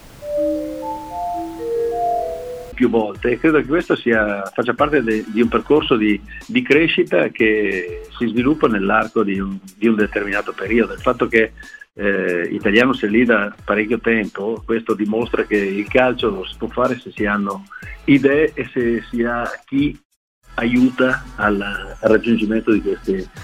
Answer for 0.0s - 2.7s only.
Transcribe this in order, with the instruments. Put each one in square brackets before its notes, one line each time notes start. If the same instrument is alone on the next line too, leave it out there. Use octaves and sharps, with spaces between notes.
[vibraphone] D5
D#4
C5
A5
F5
E4
A#4
G#4
F5
E5
B4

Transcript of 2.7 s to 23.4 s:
più volte e credo che questo sia, faccia parte de, di un percorso di, di, crescita che si sviluppa nell'arco di un, di un determinato periodo. Il fatto che eh, Italiano sia lì da parecchio tempo, questo dimostra che il calcio lo si può fare se si hanno idee e se si ha chi aiuta al, al raggiungimento di questi,